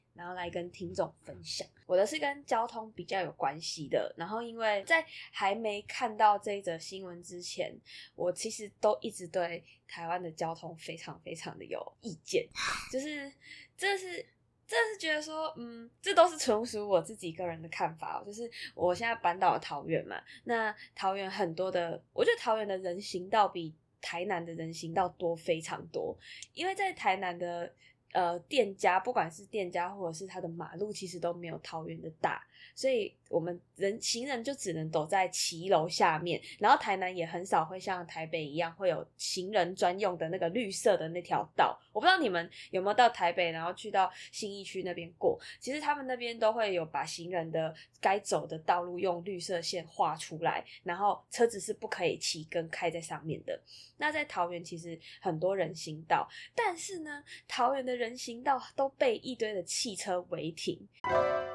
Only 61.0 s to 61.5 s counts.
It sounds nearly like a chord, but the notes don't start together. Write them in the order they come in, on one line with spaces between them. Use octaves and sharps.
B5 F#4 C5 E5 D5